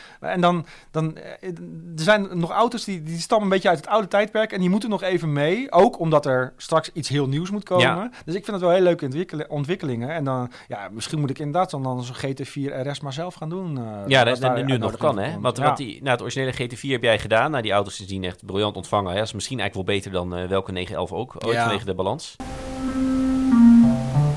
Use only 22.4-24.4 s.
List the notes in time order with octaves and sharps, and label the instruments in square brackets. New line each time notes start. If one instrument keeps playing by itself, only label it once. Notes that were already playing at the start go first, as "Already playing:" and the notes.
Already playing: [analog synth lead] C4
C4
A#3
C3
D3